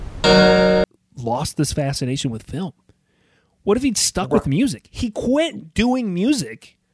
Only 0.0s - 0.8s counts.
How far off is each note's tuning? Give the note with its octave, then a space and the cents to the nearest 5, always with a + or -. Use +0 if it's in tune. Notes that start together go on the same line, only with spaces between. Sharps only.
F#3 +0 D#4 -35 A#4 +0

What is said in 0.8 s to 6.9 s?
lost this fascination with film? What if he'd stuck with music? He quit doing music.